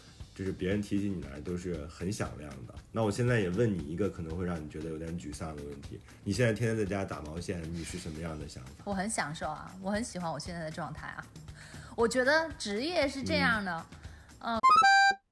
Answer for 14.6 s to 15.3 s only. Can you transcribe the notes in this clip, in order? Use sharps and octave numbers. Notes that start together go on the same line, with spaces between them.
C6
D#6
E6
G5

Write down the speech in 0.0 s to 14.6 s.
就是别人提起你来都是很响亮的。那我现在也问你一个可能会让你觉得有点沮丧的问题：你现在天天在家打毛线，你是什么样的想法？我很享受啊，我很喜欢我现在的状态啊。我觉得职业是这样的，嗯